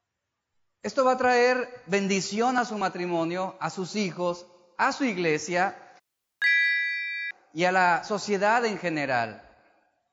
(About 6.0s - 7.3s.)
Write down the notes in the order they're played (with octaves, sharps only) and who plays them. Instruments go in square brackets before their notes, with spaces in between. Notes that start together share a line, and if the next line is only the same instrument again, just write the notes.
[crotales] G#6 B6 D7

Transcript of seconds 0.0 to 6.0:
esto va a traer bendición a su matrimonio, a sus hijos, a su iglesia